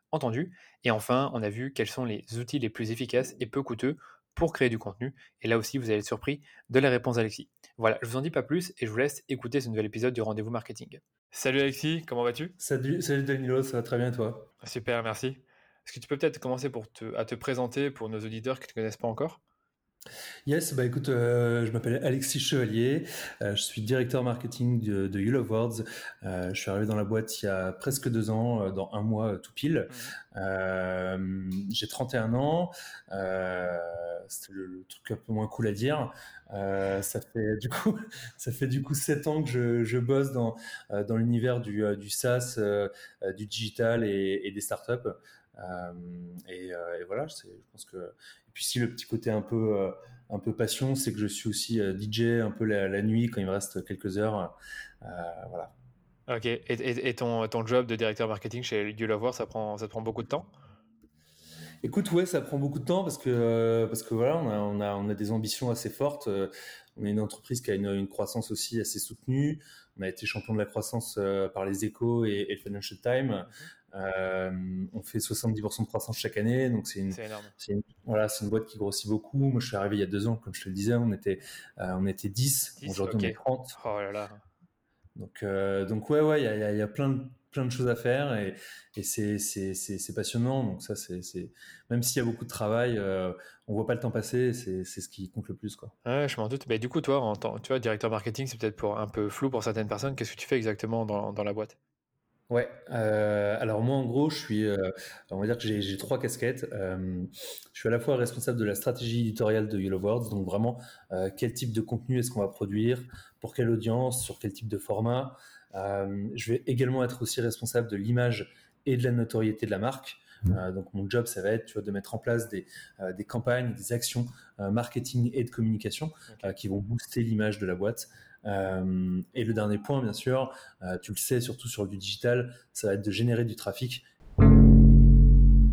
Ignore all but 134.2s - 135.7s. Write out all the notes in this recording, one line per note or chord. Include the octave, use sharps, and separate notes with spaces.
G1 C#3 A3